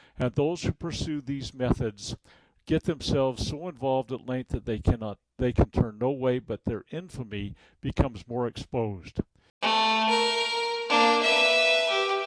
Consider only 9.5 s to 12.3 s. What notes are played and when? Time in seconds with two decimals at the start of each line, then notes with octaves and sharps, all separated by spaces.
9.62 A3
10.09 A#4
10.89 A#3 D4
11.23 B4 E5
11.89 G4